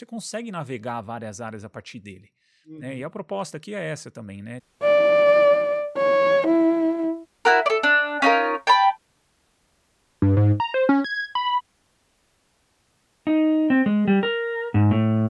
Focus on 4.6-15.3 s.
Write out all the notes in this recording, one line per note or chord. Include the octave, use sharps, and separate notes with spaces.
D5
C#5
E4
E4 F#4 A#4
A4 D5
D4
C#4 D#4 F4 A#4
G5 A5 B5
G2
G#2
A#5
C5
C#4
G#6
B5
D#4
C4
G#3
G3
A#4
G#2
A2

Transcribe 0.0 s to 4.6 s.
consegue navegar várias áreas a partir dele. Uhum. Né? E a proposta aqui é essa também, né?